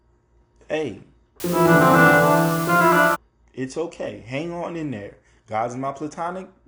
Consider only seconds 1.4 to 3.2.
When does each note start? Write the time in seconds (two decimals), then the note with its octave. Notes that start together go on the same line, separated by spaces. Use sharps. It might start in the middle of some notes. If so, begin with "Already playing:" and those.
1.44 F3
1.53 E3 E4
1.66 E3 D4
1.72 D3
1.80 C4
1.91 E3
1.94 D3 D4
2.08 E3
2.67 F3 F4
2.81 E4
2.93 D4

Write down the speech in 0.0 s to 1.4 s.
hey,